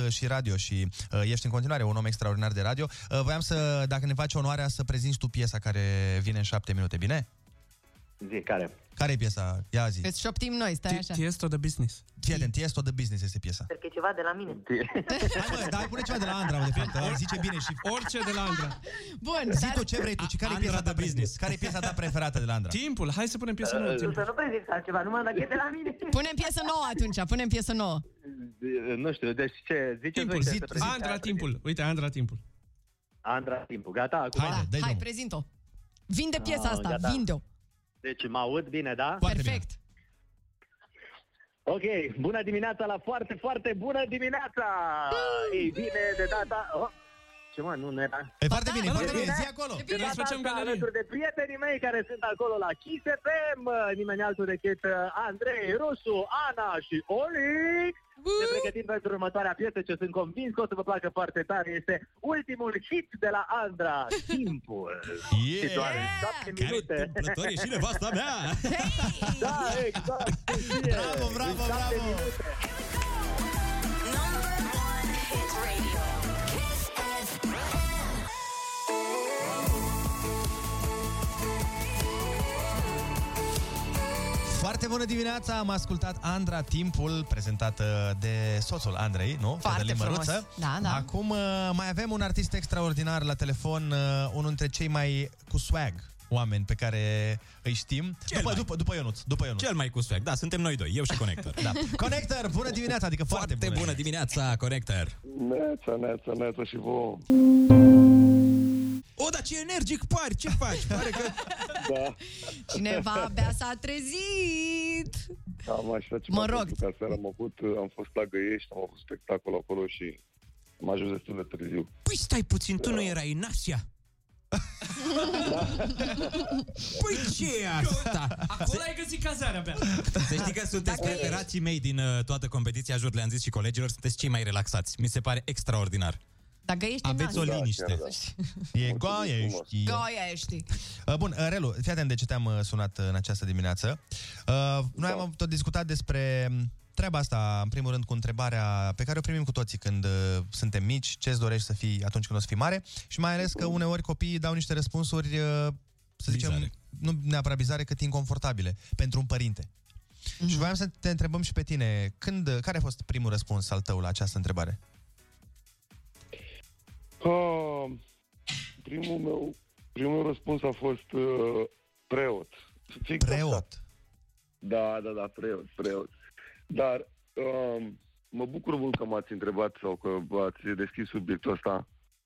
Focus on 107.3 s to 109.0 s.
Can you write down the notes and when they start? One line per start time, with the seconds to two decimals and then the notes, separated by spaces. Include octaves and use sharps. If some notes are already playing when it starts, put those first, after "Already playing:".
Already playing: C4
107.70 A2 C4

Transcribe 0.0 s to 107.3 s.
uh, și radio și uh, ești în continuare un om extraordinar de radio. Uh, voiam să, dacă ne faci onoarea, să prezinți tu piesa care vine în șapte minute, bine? Zi, care? Care e piesa? Ia zi. Îți șoptim noi, stai așa. Tiesto de business. Fii atent, Tiesto de Business este piesa. Sper că e ceva de la mine. Hai mă, dar hai pune ceva de la Andra, de fapt, uh, zice bine și... Orice de la Andra. Bun, Zi dar tu ce vrei tu, și care e Andra piesa ta de business. Care e piesa ta preferată de la Andra? Timpul, hai să punem piesa Uh, nouă. Tu să Timpul. nu prezinți altceva, numai dacă e de la mine. punem piesă nouă atunci, punem piesă nouă. Nu știu, deci ce? Ziceți Timpul, voi ce zi, să prezint. Andra timpul. Uite, Andra timpul. Andra, timpul. Gata, acum? Haide, dă Hai, drumul. prezint-o. Vinde piesa Ah, asta, gata. vinde-o. Deci mă aud bine, da? Foarte bine. Perfect. Ok, bună dimineața la foarte, foarte bună dimineața! Ei bine, de data... Oh. Ce mă, nu, nu era... E foarte bine, e Da, foarte da, bine, da. zi acolo. E De bine. Noi data facem asta, galerie. alături de prietenii mei care sunt acolo la Kiss FM, nimeni altul decât uh, Andrei, Rusu, Ana și Olic. Ne pregătim pentru următoarea piesă ce sunt convins că o să vă placă foarte tare. Este ultimul hit de la Andra, Timpul. Yeah! Și doar în șapte Care minute. întâmplător e și nevasta mea. Da, exact. Bravo, bravo, În șapte bravo. minute. Foarte bună dimineața, am ascultat Andra Timpul, prezentată de soțul Andrei, nu? Foarte Cătălin frumos. Măruță. Da, da. Acum uh, mai avem un artist extraordinar la telefon, uh, unul dintre cei mai cu swag oameni pe care îi știm. Cel După, mai. după, după Ionuț, după Ionuț. Cel mai cu swag. Da, suntem noi doi, eu și Connector. Da. Connector, bună dimineața, adică foarte, Foarte bună dimineața, Connector. Neața, neața, neața și vouă.